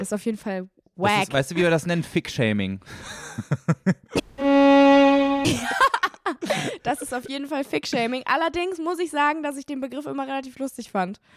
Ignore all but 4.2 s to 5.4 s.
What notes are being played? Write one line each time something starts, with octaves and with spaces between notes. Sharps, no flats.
C#4